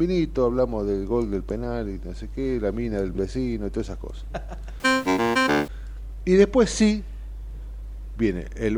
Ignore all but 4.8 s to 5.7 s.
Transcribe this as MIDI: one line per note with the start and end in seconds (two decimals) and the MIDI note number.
4.85 4.98 60
5.06 5.15 42
5.18 5.32 46
5.36 5.45 60
5.48 5.61 38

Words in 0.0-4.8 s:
vinito, hablamos del gol del penal y no sé qué, la mina del vecino y todas esas cosas.